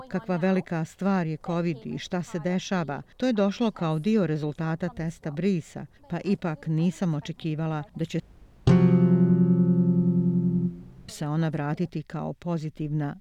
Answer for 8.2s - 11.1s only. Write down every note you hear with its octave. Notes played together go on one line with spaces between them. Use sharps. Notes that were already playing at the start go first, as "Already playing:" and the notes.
C3 F3 F#3